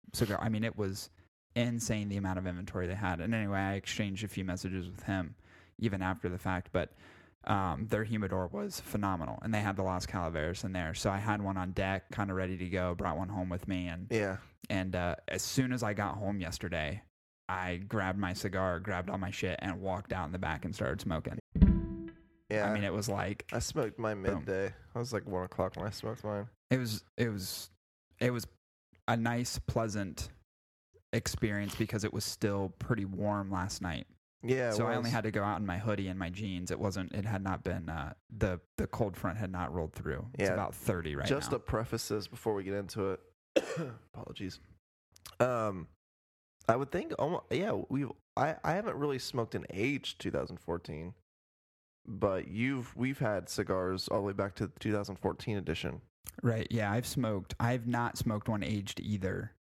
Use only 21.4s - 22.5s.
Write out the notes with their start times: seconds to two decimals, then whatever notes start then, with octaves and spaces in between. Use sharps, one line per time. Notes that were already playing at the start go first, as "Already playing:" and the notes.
21.56 D#3
21.62 G3
21.68 E4